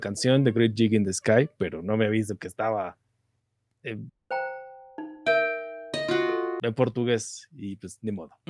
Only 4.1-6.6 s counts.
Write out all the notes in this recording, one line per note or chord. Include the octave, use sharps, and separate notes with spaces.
C5 G5 A#5
D#4
A#4 E5 G5
D#5
F4 F#4
A4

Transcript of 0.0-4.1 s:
canción de Great Jig in the Sky, pero no me ha visto que estaba en,